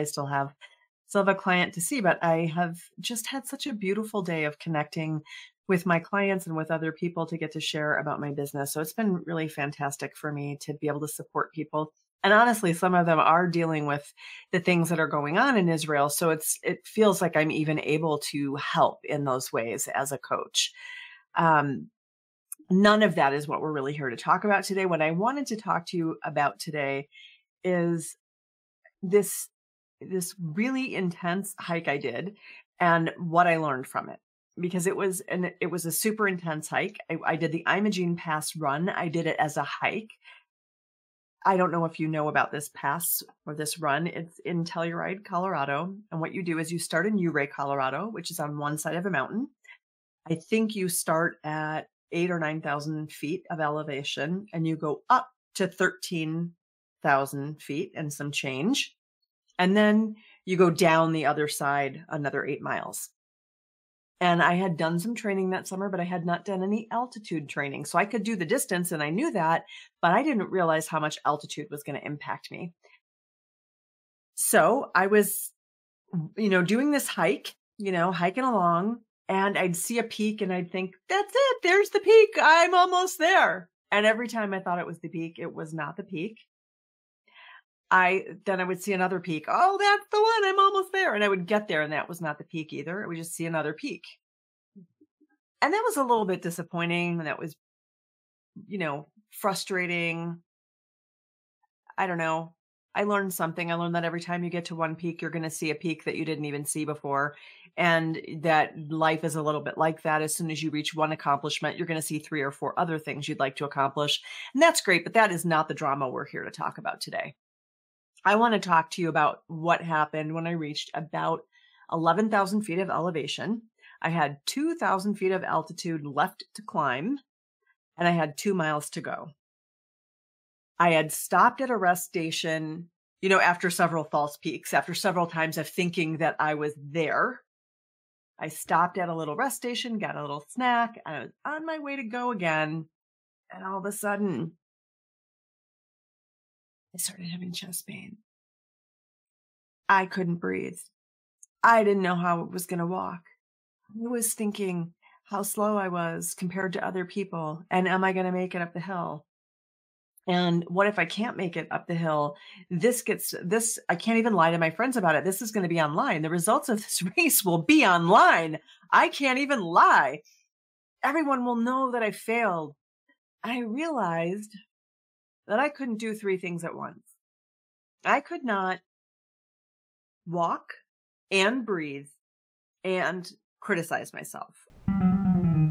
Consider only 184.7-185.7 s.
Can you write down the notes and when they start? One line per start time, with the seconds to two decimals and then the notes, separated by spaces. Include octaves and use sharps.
184.88 G3
185.01 F#3
185.12 G3
185.25 F#3
185.35 F3
185.44 E3
185.54 D#3